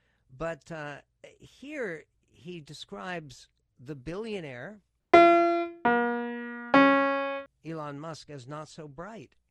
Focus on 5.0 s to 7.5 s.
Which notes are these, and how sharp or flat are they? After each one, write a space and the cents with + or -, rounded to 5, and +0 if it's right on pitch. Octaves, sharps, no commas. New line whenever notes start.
F4 -40
A#3 +40
C#4 -10